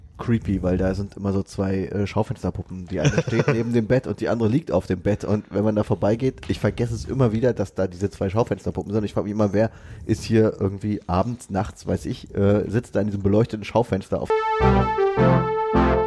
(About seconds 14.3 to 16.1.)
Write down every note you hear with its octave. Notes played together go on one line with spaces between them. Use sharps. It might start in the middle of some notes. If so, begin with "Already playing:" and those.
Already playing: A4
C2 B2 G3 G4
G4
A4
G4
C2 C3 F3 A3 A4
C2 C3 F3 A3